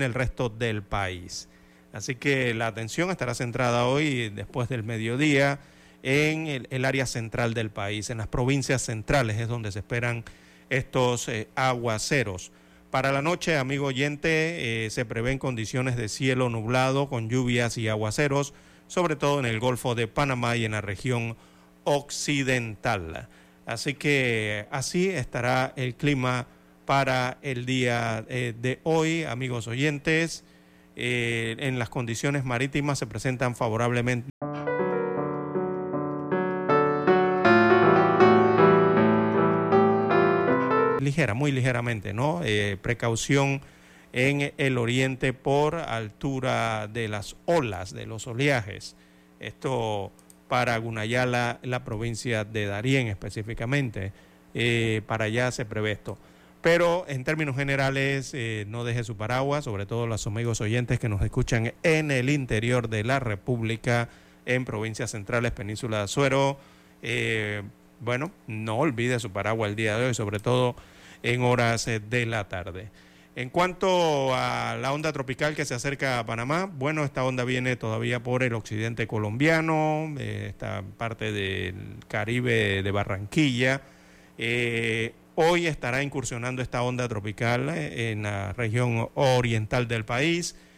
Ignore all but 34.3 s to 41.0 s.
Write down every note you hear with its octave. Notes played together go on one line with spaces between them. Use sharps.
D3
B4
F#3
A#4
D3
F#3
D3
F#3
D3 A4
F#3 F#4
A2 F4
F#4
E3 G3
G4
A2 F#4
E3 G3
A2
E3 G3
A2 G4
E3 G3 F4
C3 B4
A4
A#4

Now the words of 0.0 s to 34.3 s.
el resto del país. Así que la atención estará centrada hoy, después del mediodía, en el área central del país, en las provincias centrales, es donde se esperan estos eh, aguaceros. Para la noche, amigo oyente, eh, se prevén condiciones de cielo nublado con lluvias y aguaceros, sobre todo en el Golfo de Panamá y en la región occidental. Así que así estará el clima para el día eh, de hoy, amigos oyentes. en las condiciones marítimas se presentan favorablemente,